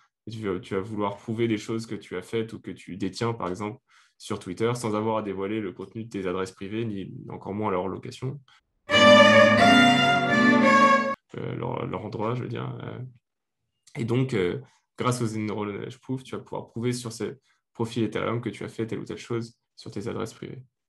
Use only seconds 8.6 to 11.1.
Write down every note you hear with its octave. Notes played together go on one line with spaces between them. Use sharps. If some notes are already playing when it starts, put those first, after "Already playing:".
A2 G#3 B3 D4 D5
C#3 F#3 B3 F5
B2 A3 D4 D5
C#5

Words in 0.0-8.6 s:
tu vas, vouloir prouver des choses que tu as faites ou que tu détiens, par exemple, sur Twitter, sans avoir à dévoiler le contenu de tes adresses privées, ni encore moins leur location,